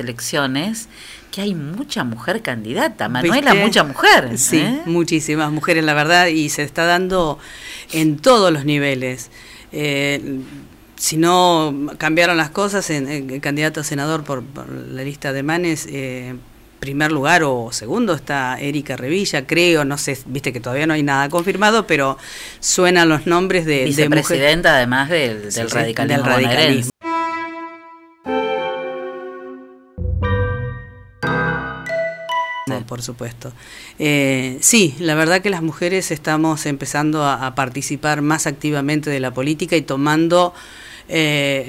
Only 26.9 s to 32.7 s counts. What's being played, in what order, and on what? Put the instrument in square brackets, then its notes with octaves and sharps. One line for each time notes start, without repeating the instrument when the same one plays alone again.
[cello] E4
[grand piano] C4 [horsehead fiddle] A4 G5
[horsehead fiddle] F#4
[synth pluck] B1 F2
G1 G2 B4 D6 G6 A#6
B2
[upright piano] C2 E3 [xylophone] D#6 G6
[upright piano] F#6
[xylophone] E5 B6
B5 B6